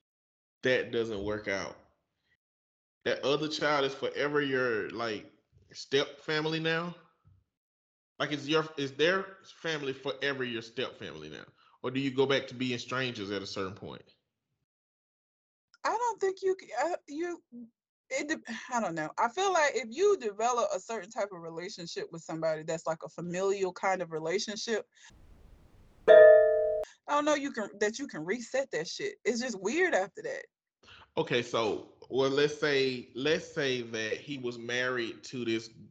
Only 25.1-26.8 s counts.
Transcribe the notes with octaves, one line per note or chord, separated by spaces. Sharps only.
A4 B4 D#5 E5